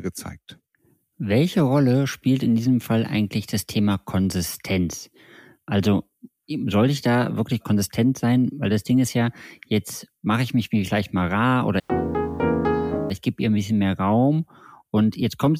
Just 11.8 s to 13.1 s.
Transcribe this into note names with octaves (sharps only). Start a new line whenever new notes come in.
E2 C#3 E3 A#3 F#4
G#4
E2 C#3 E3 A#3 A#4
G#4
D#3 G#3 C#4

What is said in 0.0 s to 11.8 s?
gezeigt. Welche Rolle spielt in diesem Fall eigentlich das Thema Konsistenz? Also soll ich da wirklich konsistent sein? Weil das Ding ist ja, jetzt mache ich mich vielleicht mal rar oder